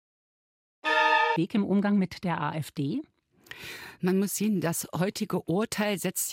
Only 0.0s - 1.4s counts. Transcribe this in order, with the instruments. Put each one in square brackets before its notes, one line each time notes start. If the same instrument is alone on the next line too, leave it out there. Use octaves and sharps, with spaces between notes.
[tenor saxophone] D#4 [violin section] A#4 [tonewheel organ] A5